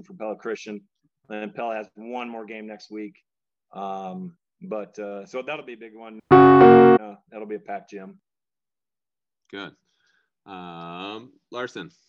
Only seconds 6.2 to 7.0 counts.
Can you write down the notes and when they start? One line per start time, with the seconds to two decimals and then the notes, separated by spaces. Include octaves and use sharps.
6.31 C#3 F#4
6.61 A#3 F#4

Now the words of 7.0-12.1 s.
Uh, that'll be a packed gym. Good. Um, Larson,